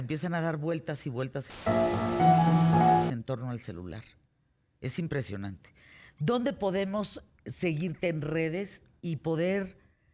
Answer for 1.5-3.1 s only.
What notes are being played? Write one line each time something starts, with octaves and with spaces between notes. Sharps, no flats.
A#1 E5
A#1
E3 F#5
G#5
E3
A#1 G#5
F#5
G#5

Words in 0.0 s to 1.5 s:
empiezan a dar vueltas y vueltas